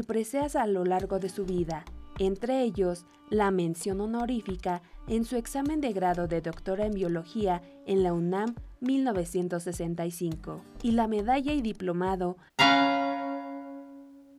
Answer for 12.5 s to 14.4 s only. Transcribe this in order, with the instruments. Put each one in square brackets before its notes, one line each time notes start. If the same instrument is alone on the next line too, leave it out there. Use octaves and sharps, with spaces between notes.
[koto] C#4 B4 F5 A#5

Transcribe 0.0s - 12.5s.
preseas a lo largo de su vida, entre ellos la mención honorífica en su examen de grado de doctora en biología en la UNAM 1965 y la medalla y diplomado